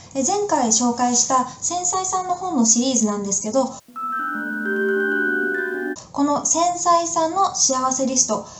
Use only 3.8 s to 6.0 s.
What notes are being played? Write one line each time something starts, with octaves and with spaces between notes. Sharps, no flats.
B3
E6
B3
G6
D4 F#6
A3
A3
G4 G6
G4 G6
F#6
D4 G6
F#4 F#6
B3
B3
A6
F#4 G6
D4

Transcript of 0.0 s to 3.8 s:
え前回紹介した繊細さんの本のシリーズなんですけど、